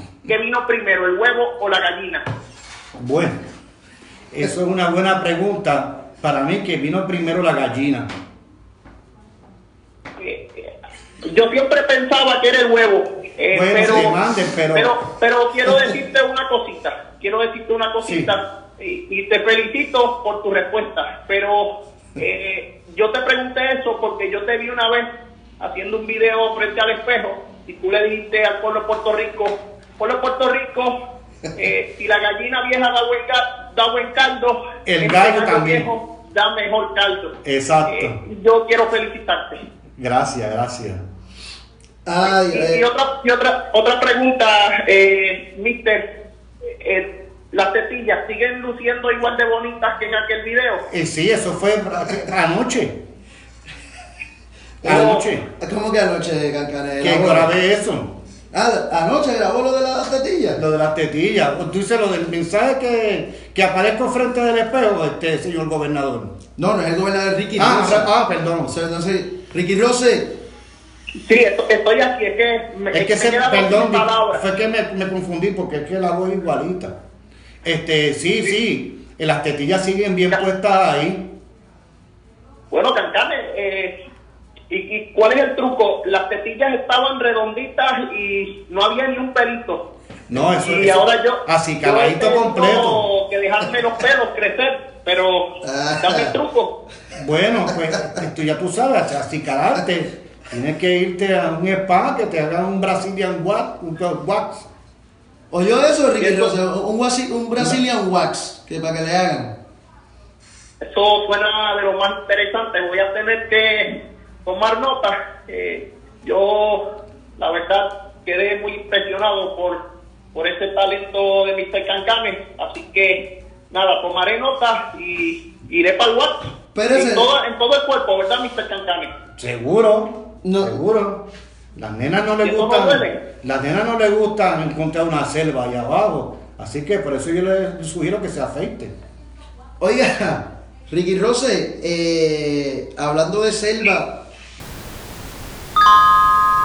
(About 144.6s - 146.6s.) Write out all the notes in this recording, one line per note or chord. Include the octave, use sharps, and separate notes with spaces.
C6 D#6 G#6